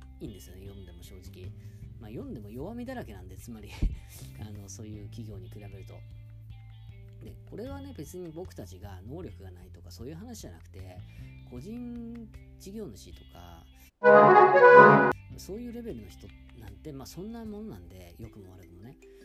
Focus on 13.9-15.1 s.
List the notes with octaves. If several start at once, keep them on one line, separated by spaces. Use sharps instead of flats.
D2 C#3 G#3 B4
G#4
F#4
G#4
F#4
C#5
B4
D2 C#3 G#3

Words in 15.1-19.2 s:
そういうレベルの人なんてまあそんなもんなんで良くも悪くもね